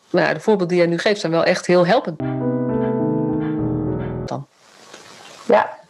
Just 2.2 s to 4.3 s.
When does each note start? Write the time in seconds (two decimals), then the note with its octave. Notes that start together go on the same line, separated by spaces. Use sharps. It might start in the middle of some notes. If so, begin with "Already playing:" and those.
Already playing: C3 D#4
2.40 B3
2.69 A3
2.99 D#3
3.29 D#3
3.58 E1
3.87 F#3